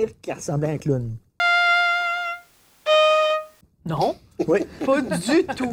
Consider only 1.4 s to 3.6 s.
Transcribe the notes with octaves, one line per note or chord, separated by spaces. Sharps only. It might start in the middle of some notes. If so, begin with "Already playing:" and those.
Already playing: F5
D#5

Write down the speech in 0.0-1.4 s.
dire qu'elle ressemblait à un clown.